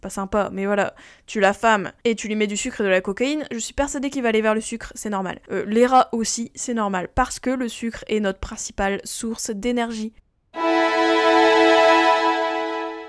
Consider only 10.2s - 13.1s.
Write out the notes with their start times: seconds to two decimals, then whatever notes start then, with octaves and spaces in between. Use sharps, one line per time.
10.57 E4 A4 E5 F#5 G#5 B5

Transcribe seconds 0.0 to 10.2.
pas sympa, mais voilà, tu l'affames et tu lui mets du sucre et de la cocaïne, je suis persuadée qu'il va aller vers le sucre, c'est normal. Euh, les rats aussi, c'est normal, parce que le sucre est notre principal source d'énergie.